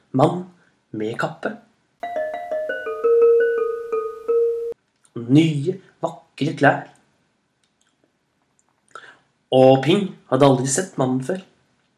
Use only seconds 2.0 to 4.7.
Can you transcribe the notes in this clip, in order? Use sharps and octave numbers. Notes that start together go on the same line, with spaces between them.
F5
D#5
F5
D#5
C5
A4
A#4
A#4
C5
A4
A4
A#4